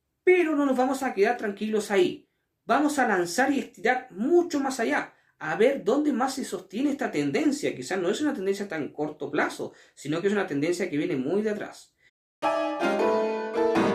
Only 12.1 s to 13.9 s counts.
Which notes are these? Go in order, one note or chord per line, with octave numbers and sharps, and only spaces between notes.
D#4 D5 E5 G#5
G#3 C#4 D#4 F4 G4
A3 B4
A#3 E4 A4
G#1 F#2 A2 G3 G#3 B3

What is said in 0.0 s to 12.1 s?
Pero no nos vamos a quedar tranquilos ahí. Vamos a lanzar y estirar mucho más allá a ver dónde más se sostiene esta tendencia. Quizás no es una tendencia tan corto plazo, sino que es una tendencia que viene muy de atrás.